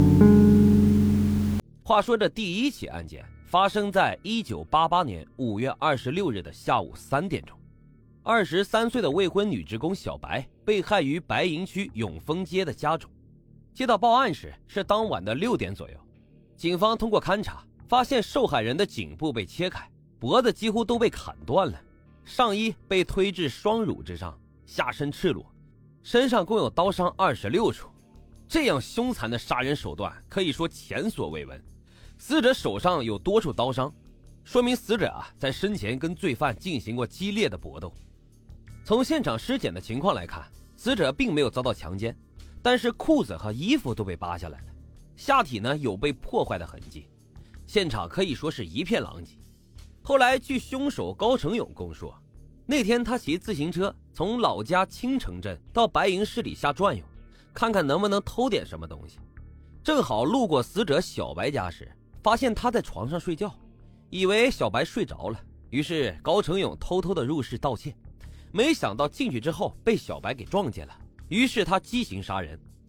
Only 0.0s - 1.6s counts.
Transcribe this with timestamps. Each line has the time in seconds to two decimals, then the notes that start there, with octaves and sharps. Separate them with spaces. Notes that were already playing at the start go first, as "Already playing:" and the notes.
Already playing: F#1 F#2 D3
0.21 G#3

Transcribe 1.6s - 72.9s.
话说这第一起案件发生在一九八八年五月二十六日的下午三点钟，二十三岁的未婚女职工小白被害于白银区永丰街的家中。接到报案时是当晚的六点左右，警方通过勘查发现受害人的颈部被切开，脖子几乎都被砍断了，上衣被推至双乳之上，下身赤裸，身上共有刀伤二十六处。这样凶残的杀人手段可以说前所未闻。死者手上有多处刀伤，说明死者啊在生前跟罪犯进行过激烈的搏斗。从现场尸检的情况来看，死者并没有遭到强奸。但是裤子和衣服都被扒下来了，下体呢有被破坏的痕迹，现场可以说是一片狼藉。后来据凶手高成勇供述，那天他骑自行车从老家青城镇到白银市里瞎转悠，看看能不能偷点什么东西。正好路过死者小白家时，发现他在床上睡觉，以为小白睡着了，于是高成勇偷偷的入室盗窃，没想到进去之后被小白给撞见了。于是他激情杀人，